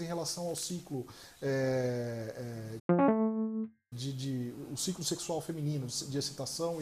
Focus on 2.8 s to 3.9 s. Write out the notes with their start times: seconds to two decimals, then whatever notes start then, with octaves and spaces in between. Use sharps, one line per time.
2.89 F3
2.99 C#4
3.08 A3